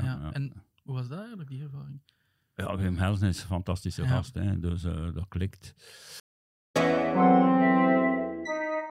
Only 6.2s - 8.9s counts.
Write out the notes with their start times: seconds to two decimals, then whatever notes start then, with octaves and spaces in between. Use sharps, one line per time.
6.76 E2 E3 C#4 D#5 E5 F#5
7.15 F#3 C4 A4 F#5 C6
7.59 E5
8.45 D#4 B6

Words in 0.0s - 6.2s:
ja, ja. En hoe was dat eigenlijk, die ervaring? Ja, Wim Helsen is een fantastische ja. gast, hè, dus uh, dat klikt.